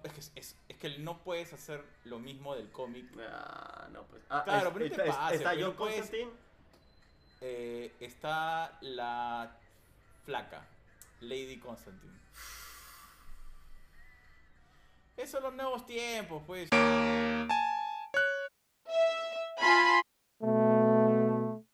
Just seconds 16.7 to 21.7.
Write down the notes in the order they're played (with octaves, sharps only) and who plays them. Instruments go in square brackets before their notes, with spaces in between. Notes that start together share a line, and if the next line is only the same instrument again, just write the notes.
[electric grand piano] D#2 A#3 C#5 D6 D7
G#5 A5
C#5 F#6
[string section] E5
F4 G#5 A5 B5 C6
[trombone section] B2 A3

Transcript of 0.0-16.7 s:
Es que, es, es que no puedes hacer lo mismo del cómic. Ah, no, pues. Ah, Claro, es- pero no te está, pases, está John puedes- Constantine. Eh, está la flaca, Lady Constantine. Esos son los nuevos tiempos, pues.